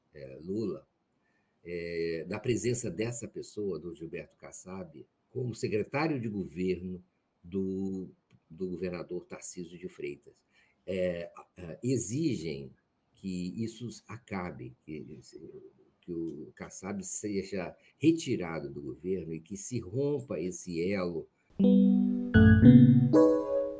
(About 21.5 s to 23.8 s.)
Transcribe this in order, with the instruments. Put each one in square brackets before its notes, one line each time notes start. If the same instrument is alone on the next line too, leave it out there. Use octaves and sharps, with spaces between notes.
[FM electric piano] G3 B3
A1 F#2 A3 F#6 G#6
A#2 C#3 B3
D#4 G#4 B4 C#5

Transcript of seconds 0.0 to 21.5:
é, Lula, é, da presença dessa pessoa, do Gilberto Kassab, como secretário de governo do, do governador Tarcísio de Freitas. É, exigem que isso acabe, que, que o Kassab seja retirado do governo e que se rompa esse elo